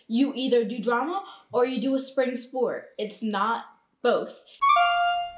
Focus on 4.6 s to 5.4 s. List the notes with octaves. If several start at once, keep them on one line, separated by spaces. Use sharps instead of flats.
C#6
D6
F5